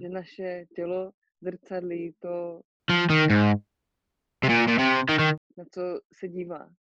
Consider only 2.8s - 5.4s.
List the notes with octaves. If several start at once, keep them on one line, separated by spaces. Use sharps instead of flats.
F3
D#3
G#2
C3
A#2
A#2
C3
D#3
D#3